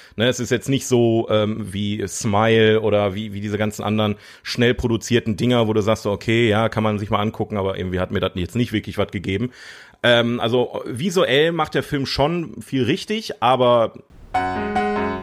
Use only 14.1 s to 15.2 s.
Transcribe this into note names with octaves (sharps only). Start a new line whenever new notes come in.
F#2 F#5
G#3
G#3 F#5
F#2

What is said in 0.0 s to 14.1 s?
Ne, es ist jetzt nicht so ähm, wie Smile oder wie, wie diese ganzen anderen schnell produzierten Dinger, wo du sagst, okay, ja, kann man sich mal angucken, aber irgendwie hat mir das jetzt nicht wirklich was gegeben. Ähm, also visuell macht der Film schon viel richtig, aber